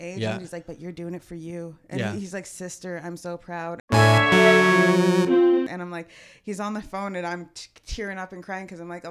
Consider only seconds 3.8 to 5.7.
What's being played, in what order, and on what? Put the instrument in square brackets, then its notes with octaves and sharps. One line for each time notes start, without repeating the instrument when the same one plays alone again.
[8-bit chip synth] A2 G#5 [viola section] D3 E5 [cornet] C#5
[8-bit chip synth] F#3 [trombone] A4
[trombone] F3
[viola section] C4 [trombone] F4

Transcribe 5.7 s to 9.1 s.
And I'm like, he's on the phone and I'm t- tearing up and crying because I'm like, a